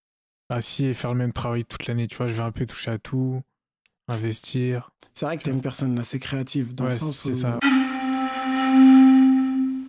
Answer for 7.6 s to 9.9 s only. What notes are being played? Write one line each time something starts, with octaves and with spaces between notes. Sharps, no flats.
C#4
C4